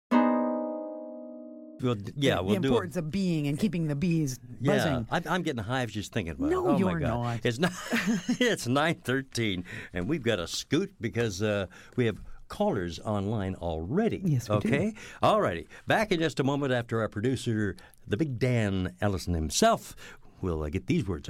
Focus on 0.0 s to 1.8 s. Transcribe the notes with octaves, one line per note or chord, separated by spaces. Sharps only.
B3 D4 D#4 G#4 C5 A#5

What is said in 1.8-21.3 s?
We'll yeah, the, we'll the importance of being and keeping the bees yeah, buzzing. I, I'm getting hives just thinking about No, it. Oh you're my God. not. It's not. it's nine thirteen, and we've got a scoot because uh, we have callers online already. Yes, we do. okay. All righty. Back in just a moment after our producer, the big Dan Ellison himself, will uh, get these words